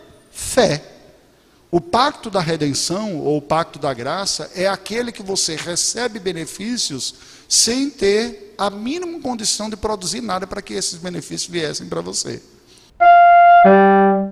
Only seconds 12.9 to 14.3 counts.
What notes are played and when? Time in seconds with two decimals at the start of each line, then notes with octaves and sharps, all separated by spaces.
13.01 F5
13.65 G3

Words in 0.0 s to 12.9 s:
fé. O pacto da redenção ou o pacto da graça é aquele que você recebe benefícios sem ter a mínima condição de produzir nada para que esses benefícios viessem para você.